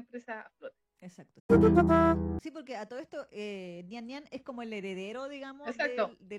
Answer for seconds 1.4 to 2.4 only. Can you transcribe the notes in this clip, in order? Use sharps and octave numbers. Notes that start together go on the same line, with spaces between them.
E2 E3 G3 A#4
A4
F4
E4